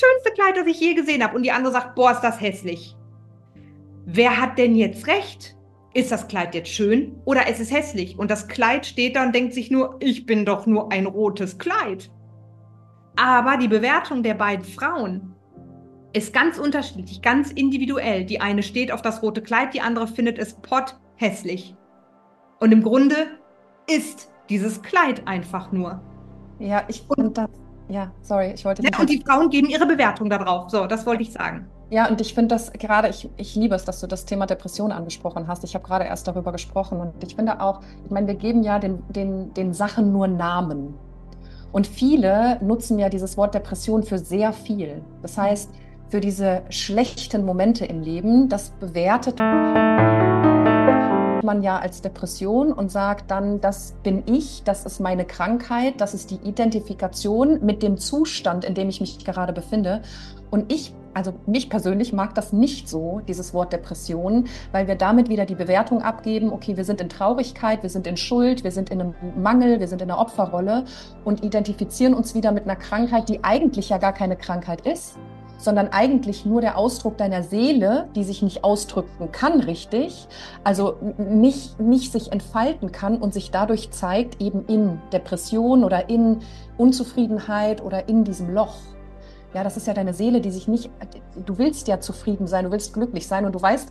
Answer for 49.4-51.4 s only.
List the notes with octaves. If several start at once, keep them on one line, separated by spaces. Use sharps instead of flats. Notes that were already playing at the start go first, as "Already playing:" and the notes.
Already playing: A3
D#4
A3
A2
F#4
D#4
A3
C4
G3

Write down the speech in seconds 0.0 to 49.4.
schönste Kleid, das ich je gesehen habe und die andere sagt, boah, ist das hässlich. Wer hat denn jetzt recht? Ist das Kleid jetzt schön oder ist es hässlich? Und das Kleid steht da und denkt sich nur, ich bin doch nur ein rotes Kleid. Aber die Bewertung der beiden Frauen ist ganz unterschiedlich, ganz individuell. Die eine steht auf das rote Kleid, die andere findet es potthässlich. Und im Grunde ist dieses Kleid einfach nur. Ja, ich finde das. Ja, sorry, ich wollte. Ja, und die Frauen geben ihre Bewertung darauf. So, das wollte ich sagen. Ja, und ich finde das gerade, ich, ich liebe es, dass du das Thema Depression angesprochen hast. Ich habe gerade erst darüber gesprochen und ich finde auch, ich meine, wir geben ja den, den, den Sachen nur Namen. Und viele nutzen ja dieses Wort Depression für sehr viel. Das heißt, für diese schlechten Momente im Leben, das bewertet